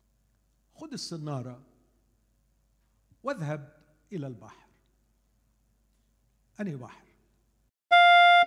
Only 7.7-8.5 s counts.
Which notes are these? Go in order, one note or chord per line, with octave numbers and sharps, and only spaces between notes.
F5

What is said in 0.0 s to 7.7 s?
خذ السنارة واذهب إلى البحر. انهي بحر؟